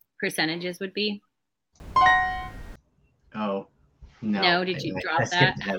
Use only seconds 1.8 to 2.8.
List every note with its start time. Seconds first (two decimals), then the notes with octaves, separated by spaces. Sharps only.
1.96 C6
2.01 F#5
2.06 A#6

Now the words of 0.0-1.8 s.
percentages would be